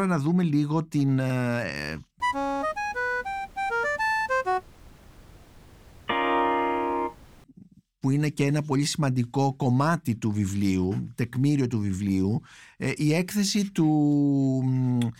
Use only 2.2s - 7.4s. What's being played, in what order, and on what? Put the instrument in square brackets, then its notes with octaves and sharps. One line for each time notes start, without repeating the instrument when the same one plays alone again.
[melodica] B5
C#4
D#5
G#5
B4
G5
G5
A#4
D5
A5
C5
F#4
[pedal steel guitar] C#4 D#4 F4 A#4 D5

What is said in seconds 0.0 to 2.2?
να δούμε λίγο την, ε,